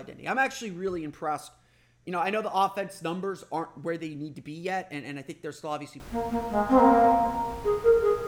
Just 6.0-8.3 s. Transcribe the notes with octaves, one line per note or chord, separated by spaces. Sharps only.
A#3
A#3
G#3
C4
A#3
G#4
A#4
G#4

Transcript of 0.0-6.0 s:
identity. I'm actually really impressed. You know, I know the offense numbers aren't where they need to be yet, and, and I think there's still obviously